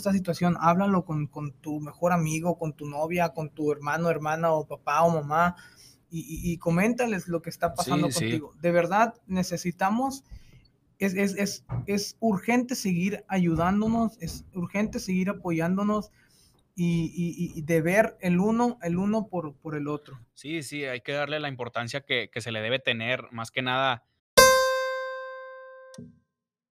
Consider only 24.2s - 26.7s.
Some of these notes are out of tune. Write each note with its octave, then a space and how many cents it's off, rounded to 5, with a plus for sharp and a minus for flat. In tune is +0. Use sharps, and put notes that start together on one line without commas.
C5 -5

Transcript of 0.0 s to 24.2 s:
esta situación, háblalo con, con tu mejor amigo, con tu novia, con tu hermano, hermana o papá o mamá y, coméntales lo que está pasando contigo. De verdad, necesitamos, es, es, es, urgente seguir ayudándonos, es urgente seguir apoyándonos y, de ver el uno, el uno por, por el otro. Sí, sí, hay que darle la importancia que, se le debe tener, más que nada,